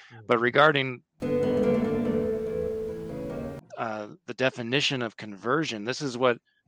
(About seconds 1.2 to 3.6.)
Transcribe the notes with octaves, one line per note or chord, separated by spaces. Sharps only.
D3 B3
D#2 B3
A3
D3 A#3
A3
D3 A#3
E2 A3
E2
E2
E2
E3
C#3
D#2 A#3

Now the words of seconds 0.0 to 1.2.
But regarding